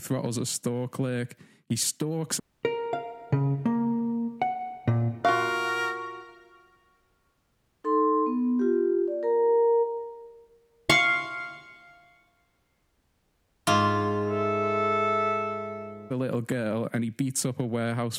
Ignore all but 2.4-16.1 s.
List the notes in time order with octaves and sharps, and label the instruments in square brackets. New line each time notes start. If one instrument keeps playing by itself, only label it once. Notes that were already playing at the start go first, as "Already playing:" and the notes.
[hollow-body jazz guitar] A#4
F5
C#3
A#3
F#5
A#2
[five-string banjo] F4 F5 [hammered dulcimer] F#4 [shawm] A#4
[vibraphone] D#4 A4 C6
B3
F4 G4
D5
A#4 A#5
[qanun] F5 C6 C#6
[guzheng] G#2 F4
[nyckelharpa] A4 E5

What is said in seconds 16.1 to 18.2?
a little girl, and he beats up a warehouse